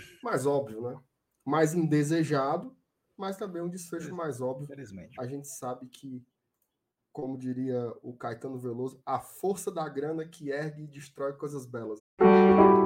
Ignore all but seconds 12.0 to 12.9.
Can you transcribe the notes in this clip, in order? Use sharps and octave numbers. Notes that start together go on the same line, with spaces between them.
G3 F#4 A4
F#4
E4 G4